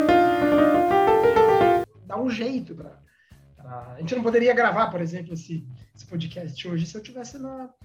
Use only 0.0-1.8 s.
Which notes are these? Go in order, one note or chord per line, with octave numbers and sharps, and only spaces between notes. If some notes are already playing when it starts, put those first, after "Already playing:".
Already playing: D4 D#4
F4
D4
D4
D#4
F4
G4
A4
A#4
A4
G4
F4